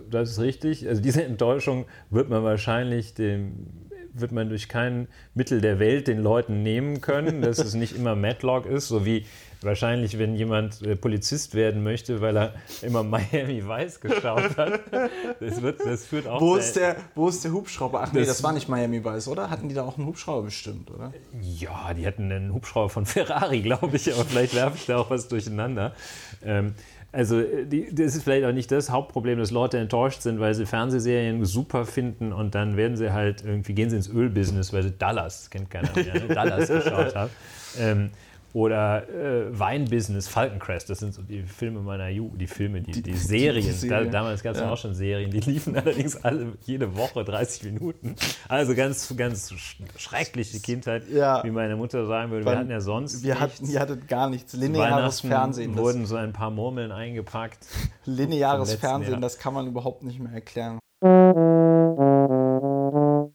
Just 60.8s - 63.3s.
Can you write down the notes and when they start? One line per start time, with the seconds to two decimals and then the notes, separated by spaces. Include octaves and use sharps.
61.04 F#3
61.35 E3
61.98 C#3
62.30 C3
62.61 C#3
62.92 D3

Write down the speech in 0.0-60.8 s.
das ist richtig. Also diese Enttäuschung wird man wahrscheinlich dem wird man durch kein Mittel der Welt den Leuten nehmen können, dass es nicht immer Madlock ist, so wie Wahrscheinlich, wenn jemand äh, Polizist werden möchte, weil er immer Miami Vice geschaut hat. Das, wird, das führt auch. Wo ist, der, wo ist der Hubschrauber? Ach nee, das, das war nicht Miami Vice, oder? Hatten die da auch einen Hubschrauber bestimmt, oder? Ja, die hatten einen Hubschrauber von Ferrari, glaube ich, aber vielleicht werfe ich da auch was durcheinander. Ähm, also die, das ist vielleicht auch nicht das Hauptproblem, dass Leute enttäuscht sind, weil sie Fernsehserien super finden und dann werden sie halt irgendwie, gehen sie ins Ölbusiness, weil sie Dallas, kennt keiner mehr, ne? Dallas geschaut haben. Ähm, Oder äh, Weinbusiness, Falcon Crest, das sind so die Filme meiner Jugend, die Filme, die, die, die Serien. Die, Serien. Da, damals gab es ja. auch schon Serien, die liefen allerdings alle jede Woche 30 Minuten. Also ganz, ganz schreckliche Kindheit, ja. wie meine Mutter sagen würde. Wir hatten ja sonst. Wir nichts. hatten, ihr hattet gar nichts. Lineares Fernsehen. wurden so ein paar Murmeln eingepackt. Lineares Fernsehen, Jahr. das kann man überhaupt nicht mehr erklären